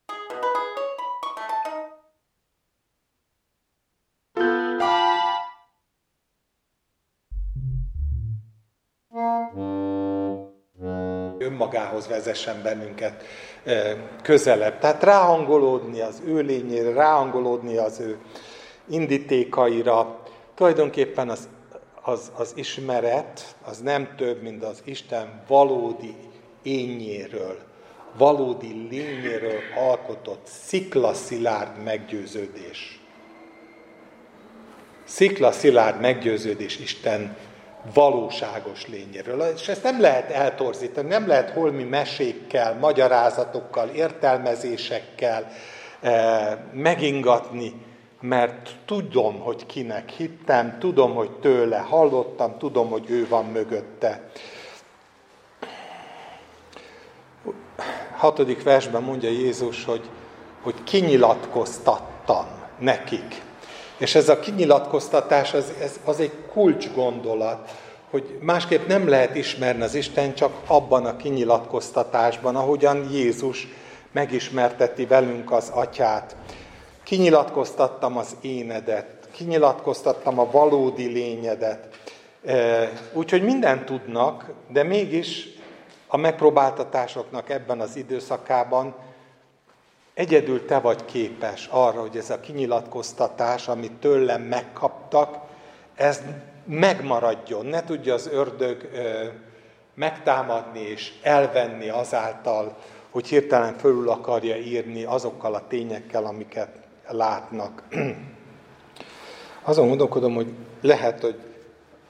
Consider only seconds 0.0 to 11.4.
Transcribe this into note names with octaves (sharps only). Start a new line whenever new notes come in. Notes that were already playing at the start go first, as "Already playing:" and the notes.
G#4
B2
B4
G#4
C#5
B5
C#6
A3
A5
D#4
B3 F4 A4 G6
F5 G5 A5 B5 D6
F#1
C3
F1
D2
A2
A#3
G2
F#2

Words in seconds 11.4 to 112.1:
önmagához vezessen bennünket közelebb. Tehát ráhangolódni az ő lényére, ráhangolódni az ő indítékaira. Tulajdonképpen az, az, az ismeret az nem több, mint az Isten valódi ényéről, valódi lényéről alkotott sziklaszilárd meggyőződés. Sziklaszilárd meggyőződés Isten valóságos lényéről. És ezt nem lehet eltorzítani, nem lehet holmi mesékkel, magyarázatokkal, értelmezésekkel eh, megingatni, mert tudom, hogy kinek hittem, tudom, hogy tőle hallottam, tudom, hogy ő van mögötte. Hatodik versben mondja Jézus, hogy, hogy kinyilatkoztattam nekik. És ez a kinyilatkoztatás az, ez, az egy kulcsgondolat, hogy másképp nem lehet ismerni az Isten csak abban a kinyilatkoztatásban, ahogyan Jézus megismerteti velünk az atyát. Kinyilatkoztattam az énedet, kinyilatkoztattam a valódi lényedet. E, úgyhogy mindent tudnak, de mégis a megpróbáltatásoknak ebben az időszakában Egyedül te vagy képes arra, hogy ez a kinyilatkoztatás, amit tőlem megkaptak, ez megmaradjon. Ne tudja az ördög ö, megtámadni és elvenni azáltal, hogy hirtelen fölül akarja írni azokkal a tényekkel, amiket látnak. Azon gondolkodom, hogy lehet, hogy